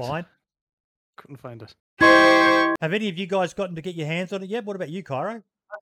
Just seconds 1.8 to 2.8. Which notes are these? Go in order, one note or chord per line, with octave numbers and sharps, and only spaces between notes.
E4 G4 C5 D#5 C6 C#6 G#6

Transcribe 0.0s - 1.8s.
find. Couldn't find it.